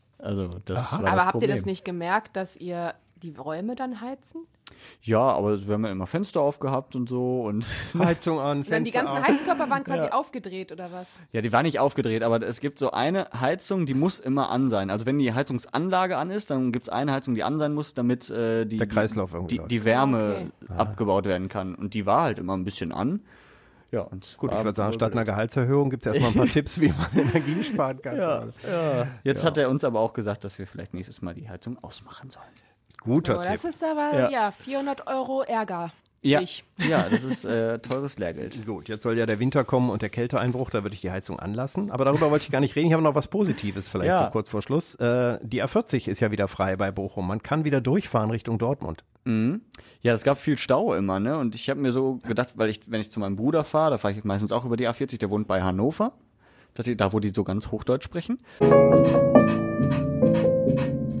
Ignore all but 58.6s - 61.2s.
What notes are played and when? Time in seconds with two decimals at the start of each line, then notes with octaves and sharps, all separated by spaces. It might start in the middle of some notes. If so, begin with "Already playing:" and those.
Already playing: D#2 C#3 E3 G#4
58.71 C#5
58.92 G1 F2 C#3 E3 C#5
59.14 C#5
59.35 A1 A2 E3 D5
59.79 F1 F2 D3
60.22 A1 A2 E3 C5
60.44 C5
60.66 F1 D#2 C#3 E3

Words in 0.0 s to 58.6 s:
Also das war Aber das habt Problem. ihr das nicht gemerkt, dass ihr die Räume dann heizen? Ja, aber wir haben ja immer Fenster aufgehabt und so und Heizung an, Dann die ganzen Heizkörper waren quasi Ja. aufgedreht oder was? Ja, die war nicht aufgedreht, aber es gibt so eine Heizung, die muss immer an sein. Also wenn die Heizungsanlage an ist, dann gibt's eine Heizung, die an sein muss, damit äh, die, Der Kreislauf die, die Wärme Okay. abgebaut werden kann. Und die war halt immer ein bisschen an. Ja, und Gut, ich würde sagen, statt einer Gehaltserhöhung gibt es erstmal ein paar Tipps, wie man Energie sparen kann. Ja, ja. Jetzt Ja. hat er uns aber auch gesagt, dass wir vielleicht nächstes Mal die Heizung ausmachen sollen. Guter Oh, das Tipp. ist aber, Ja. ja, 400 Euro Ärger. Ja, Ich. ja, das ist äh, teures Lehrgeld. Gut, jetzt soll ja der Winter kommen und der Kälteeinbruch, da würde ich die Heizung anlassen. Aber darüber wollte ich gar nicht reden. Ich habe noch was Positives vielleicht Ja. so kurz vor Schluss. Äh, die A40 ist ja wieder frei bei Bochum. Man kann wieder durchfahren Richtung Dortmund. Mhm. Ja, es gab viel Stau immer, ne? Und ich habe mir so gedacht, weil ich, wenn ich zu meinem Bruder fahre, da fahre ich meistens auch über die A40, der wohnt bei Hannover. Das ist da, wo die so ganz Hochdeutsch sprechen.